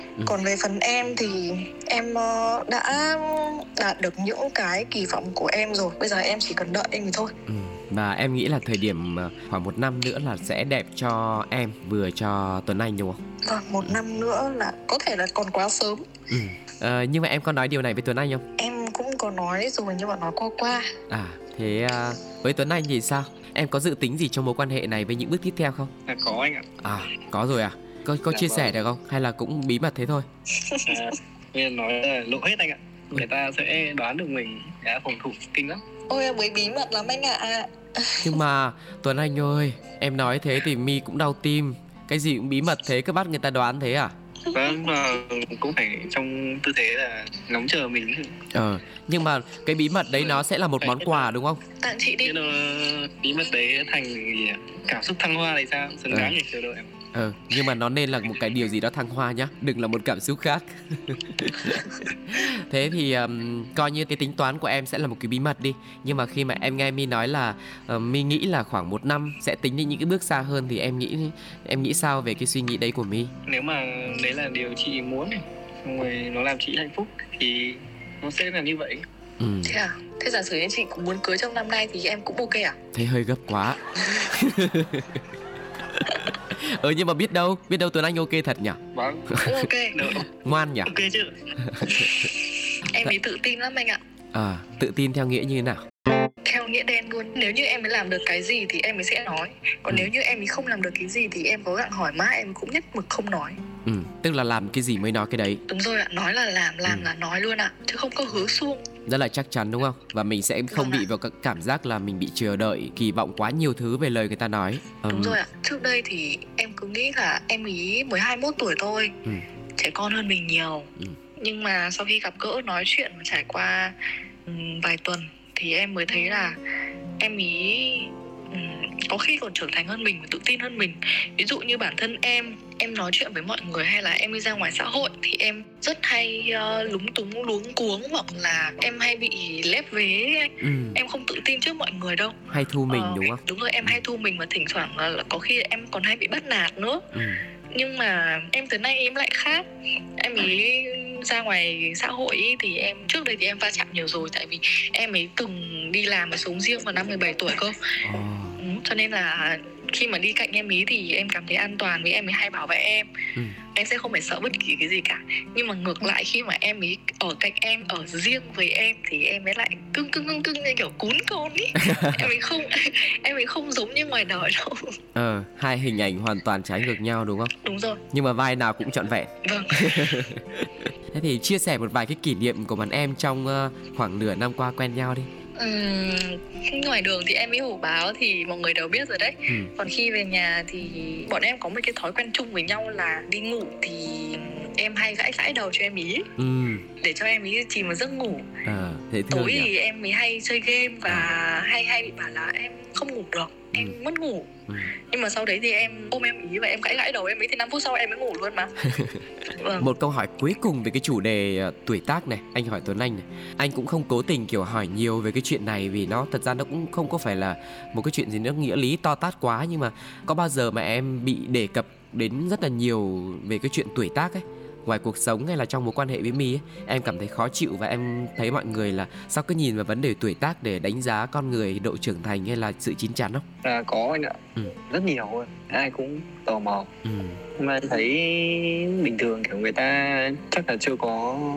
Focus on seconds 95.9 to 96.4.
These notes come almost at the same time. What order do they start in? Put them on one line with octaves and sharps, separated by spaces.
C3 A3 C4